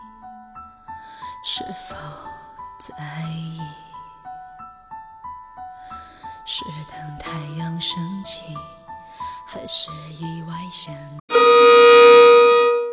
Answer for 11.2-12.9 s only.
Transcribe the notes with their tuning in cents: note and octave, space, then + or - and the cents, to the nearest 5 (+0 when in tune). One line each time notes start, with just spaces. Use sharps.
A#4 +35 D#6 +0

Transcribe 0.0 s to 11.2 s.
是否在意？是等太阳升起，还是意外先